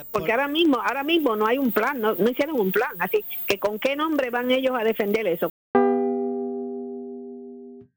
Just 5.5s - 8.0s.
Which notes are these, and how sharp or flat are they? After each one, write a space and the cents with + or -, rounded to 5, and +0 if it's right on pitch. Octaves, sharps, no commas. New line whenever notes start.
B3 +0 G4 +25 F5 +0